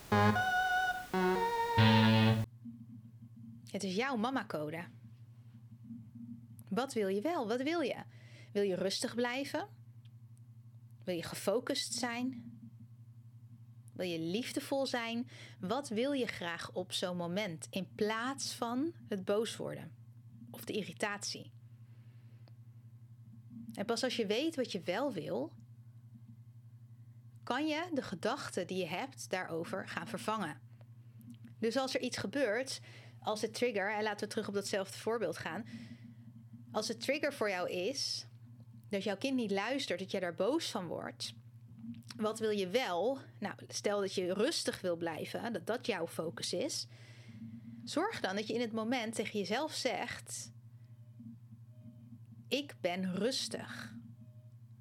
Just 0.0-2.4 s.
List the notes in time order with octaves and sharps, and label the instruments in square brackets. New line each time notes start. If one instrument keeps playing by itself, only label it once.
[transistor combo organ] G#2 G#3
F#5
F#3
A#4
[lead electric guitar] A2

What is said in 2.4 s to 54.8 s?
Het is jouw mama-code. Wat wil je wel? Wat wil je? Wil je rustig blijven? Wil je gefocust zijn? Wil je liefdevol zijn? Wat wil je graag op zo'n moment in plaats van het boos worden of de irritatie? En pas als je weet wat je wel wil, kan je de gedachten die je hebt daarover gaan vervangen. Dus als er iets gebeurt, als de trigger, en laten we terug op datzelfde voorbeeld gaan. Als de trigger voor jou is dat jouw kind niet luistert, dat jij daar boos van wordt, wat wil je wel? Nou, stel dat je rustig wil blijven, dat dat jouw focus is. Zorg dan dat je in het moment tegen jezelf zegt: Ik ben rustig.